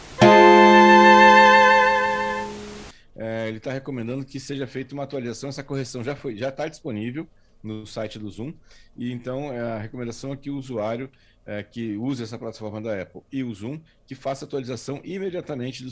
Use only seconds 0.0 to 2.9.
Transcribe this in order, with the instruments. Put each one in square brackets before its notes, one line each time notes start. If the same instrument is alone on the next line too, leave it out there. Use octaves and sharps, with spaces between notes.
[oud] G#3 F4 [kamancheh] C5 A5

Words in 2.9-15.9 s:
é, ele está recomendando que seja feita uma atualização. Essa correção já foi, já está disponível no site do Zoom. E então é, a recomendação é que o usuário é, que use essa plataforma da Apple e o Zoom que faça atualização imediatamente do